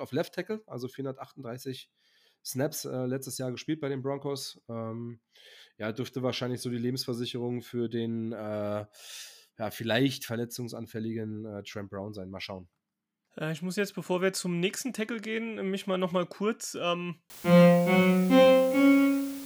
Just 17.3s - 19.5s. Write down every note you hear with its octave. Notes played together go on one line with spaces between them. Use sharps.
F3
F#3
C4
C#4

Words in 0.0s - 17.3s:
auf Left Tackle, also 438 Snaps äh, letztes Jahr gespielt bei den Broncos. Ähm, ja, dürfte wahrscheinlich so die Lebensversicherung für den äh, ja, vielleicht verletzungsanfälligen äh, Trent Brown sein. Mal schauen. Äh, ich muss jetzt, bevor wir zum nächsten Tackle gehen, mich mal nochmal kurz ähm,